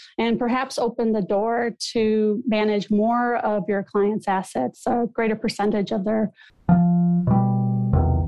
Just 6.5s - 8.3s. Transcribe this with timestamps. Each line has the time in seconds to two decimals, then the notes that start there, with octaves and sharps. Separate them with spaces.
6.69 F3
7.27 B2 G3
7.93 B1 E2 C3 D#3